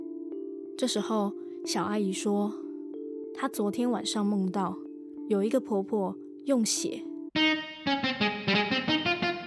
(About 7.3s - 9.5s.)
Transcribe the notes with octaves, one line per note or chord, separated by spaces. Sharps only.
D#4
C#4
C4
G#3
G3
G#3
C4
D#4
F4
F4